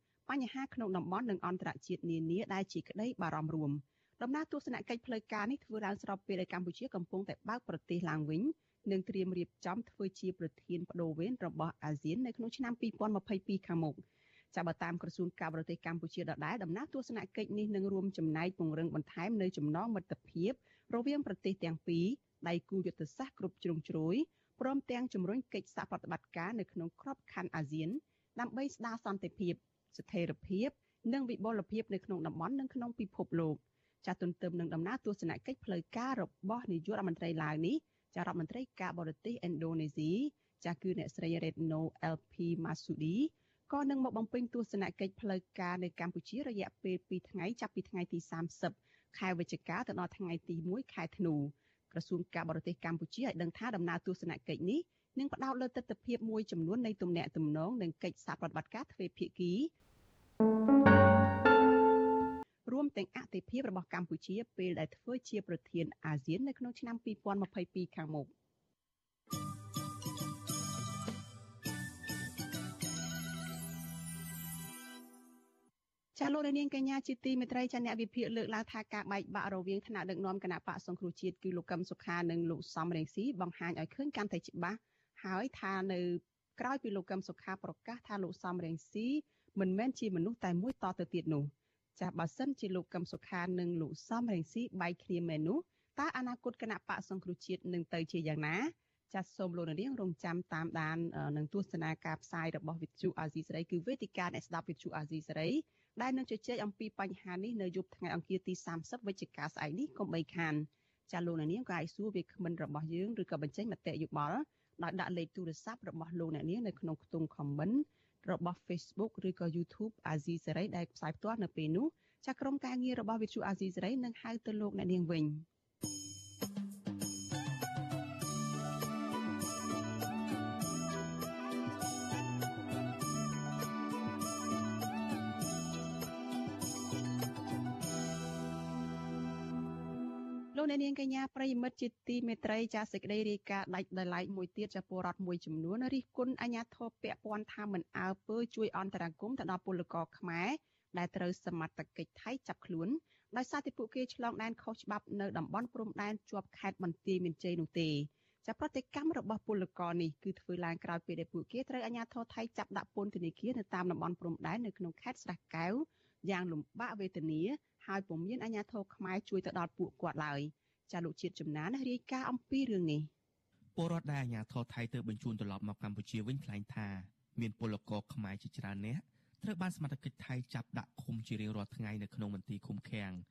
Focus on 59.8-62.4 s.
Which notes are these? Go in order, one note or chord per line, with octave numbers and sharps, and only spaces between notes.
A3
C#4
G2 A3 C#5 G5 A#5 F#6
C4 A4 A5 F6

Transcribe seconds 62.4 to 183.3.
រួមទាំងអតិភិបរបស់កម្ពុជាពេលដែលធ្វើជាប្រធានអាស៊ាននៅក្នុងឆ្នាំ 2022ខាងមុខ។ ចាលោកនាងកញ្ញាជាទីមេត្រីចាអ្នកវិភាគលើកឡើងថាការបែកបាក់រវាងថ្នាក់ដឹកនាំគណៈបកសង្គ្រោះជាតិគឺលោកកឹមសុខានិងលោកសំរងស៊ីបង្ហាញឲ្យឃើញកាន់តែច្បាស់ហើយថានៅក្រោយពីលោកកឹមសុខាប្រកាសថាលោកសំរងស៊ីមិនមែនជាមនុស្សតែមួយតទៅទៀតនោះចាបើសិនជាលោកកឹមសុខានិងលោកសំរងស៊ីបែកគ្នាមែននោះតើអនាគតគណៈបកសង្គ្រោះជាតិនឹងទៅជាយ៉ាងណាចាសសូមលោកនាងរងចាំតាមដាននឹងទស្សនាការផ្សាយរបស់វិទ្យុអាស៊ីសេរីគឺវេទិកាអ្នកស្ដាប់វិទ្យុអាស៊ីសេរី ដែលនឹងជជែកអំពីបញ្ហានេះនៅយប់ថ្ងៃអង្គារទី30វិច្ឆិកាស្អែកនេះកុំបីខាន ចាលោកនាងក៏អាចសួរវាគ្មិនរបស់យើងឬក៏បញ្ចេញមតិយោបល់ ដោយដាក់លេខទូរស័ព្ទរបស់លោកអ្នកនាងនៅក្នុងខ្ទង់ comment របស់ Facebook ឬក៏ YouTube អាស៊ីសេរីដែលផ្សាយផ្ទាល់នៅពេលនោះ ចាក្រុមការងាររបស់វិទ្យុអាស៊ីសេរីនឹងហៅទៅលោកអ្នកនាងវិញ។អ្នកនាងកញ្ញាប្រិយមិត្តជាទីមេត្រីចាសសេចក្តីរាយការណ៍ដាច់ដោយឡែកមួយទៀតចាពលរដ្ឋមួយចំនួនរិះគន់អាជ្ញាធរពាក់ព័ន្ធថាមិនអើពើជួយអន្តរាគមន៍ទៅដល់ពលករខ្មែរដែលត្រូវសមត្ថកិច្ចថៃចាប់ខ្លួនដោយសារតែពួកគេឆ្លងដែនខុសច្បាប់នៅតំបន់ព្រំដែនជាប់ខេត្តបន្ទាយមានជ័យនោះទេចាប្រតិកម្មរបស់ពលករនេះគឺធ្វើឡើងក្រោយពេលដែលពួកគេត្រូវអាជ្ញាធរថៃចាប់ដាក់ពន្ធនាគារនៅតាមតំបន់ព្រំដែននៅក្នុងខេត្តស្រះកែវយ៉ាងលំបាកវេទនាហើយពុំមានអាជ្ញាធរខ្មែរជួយទៅដល់ពួកគាត់ឡើយចាលោកជាតិចំណានរាយការណ៍អំពីរឿងនេះពលរដ្ឋដែលអាជ្ញាធរថៃទៅបញ្ជូនត្រឡប់មកកម្ពុជាវិញថ្លែងថាមានពលករខ្មែរជាច្រើននាក់ត្រូវបានសមត្ថកិច្ចថៃចាប់ដាក់ឃុំជារៀងរាល់ថ្ងៃនៅក្នុងមន្ទីរឃុំឃាំង